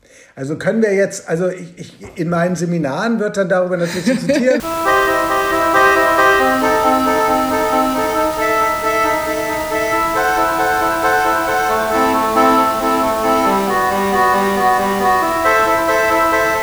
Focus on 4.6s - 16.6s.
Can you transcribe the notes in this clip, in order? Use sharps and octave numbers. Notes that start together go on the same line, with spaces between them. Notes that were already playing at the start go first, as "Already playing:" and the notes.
E4
G4 C5 D#5
E4
G4 C5 D#5
E4
G4 C5 D#5
E4
G4 C5 D#5
C4
D#4 A4
C4
D#4 A4
C4
D#4 A4
C4
D#4 A4
D#4
A4 E5
D#4
A4 E5
D#4
A4 E5
D#4
A4 E5
E4
A4 C5 F#5
E4
A4 C5 F#5
E4
A4 C5 F#5
E4
A4 C5 F#5
A3
C4 E4 A4
A3
C4 E4 A4
A3
C4 E4 A4
A3
C4 E4 A4
G3
B3 F#4
G3
B3 F#4
G3
B3 F#4
G3
B3 F#4
E4
A4 C5 E5
E4
A4 C5 E5
E4
A4 C5 E5